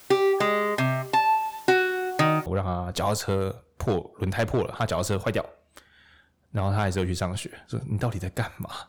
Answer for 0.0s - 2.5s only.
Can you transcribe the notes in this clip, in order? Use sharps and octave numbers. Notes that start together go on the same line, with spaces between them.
G4
G#3
C3
A5
F#4
D#3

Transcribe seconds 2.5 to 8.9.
我让他脚踏车破轮胎破了，他脚踏车坏掉，然后他还是要去上学，说你到底在干嘛？